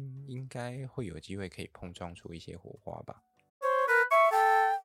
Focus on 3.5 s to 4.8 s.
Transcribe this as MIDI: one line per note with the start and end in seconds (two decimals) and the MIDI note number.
3.63 3.85 72
3.63 3.83 73
3.88 4.02 70
3.88 4.02 71
4.11 4.32 76
4.11 4.27 85
4.32 4.70 69
4.32 4.75 79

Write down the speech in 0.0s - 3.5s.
应该会有机会可以碰撞出一些火花吧。